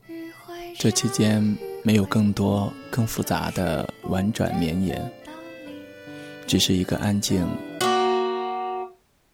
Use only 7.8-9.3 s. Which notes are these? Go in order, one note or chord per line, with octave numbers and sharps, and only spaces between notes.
A#3 F#4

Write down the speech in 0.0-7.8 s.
这期间没有更多、更复杂的婉转绵延，只是一个安静